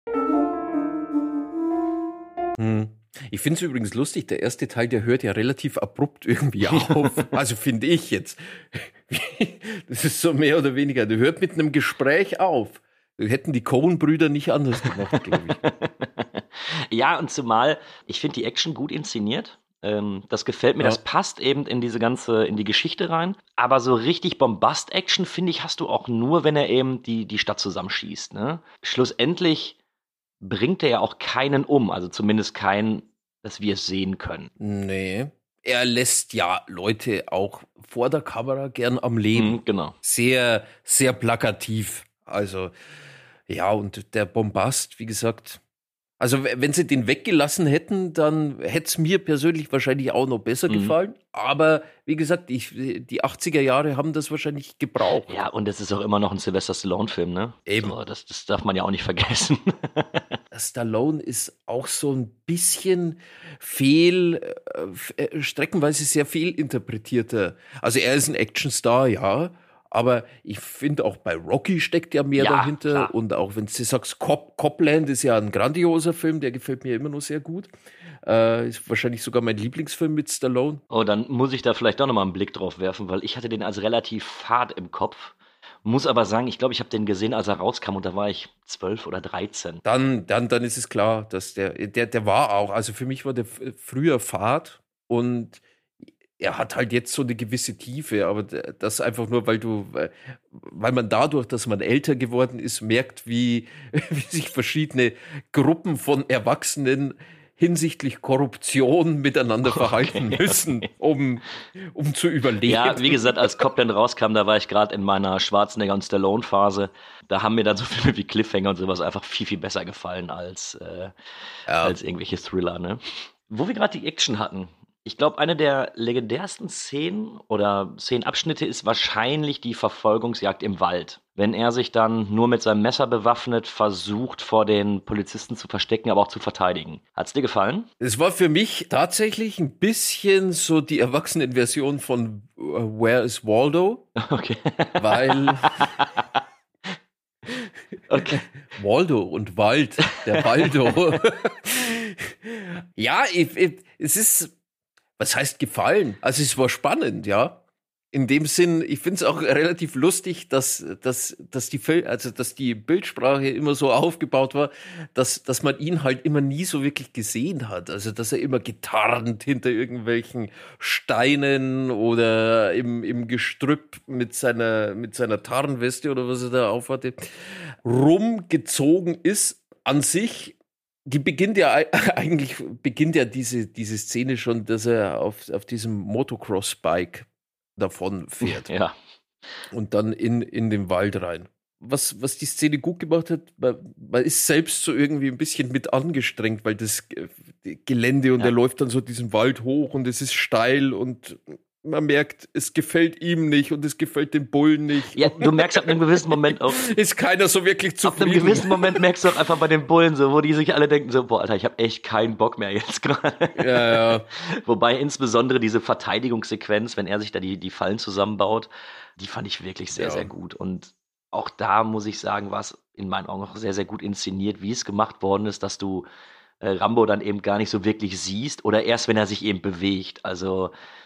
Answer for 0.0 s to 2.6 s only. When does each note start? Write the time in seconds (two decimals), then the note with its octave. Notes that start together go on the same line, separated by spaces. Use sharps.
0.07 A#4
0.14 C#4 A4
0.27 D#4
0.33 D4 F4
0.53 E4
0.68 E4
0.73 D4 D#4
0.93 D#4
1.12 D4
1.32 D4
1.52 E4
1.71 F4
2.37 F4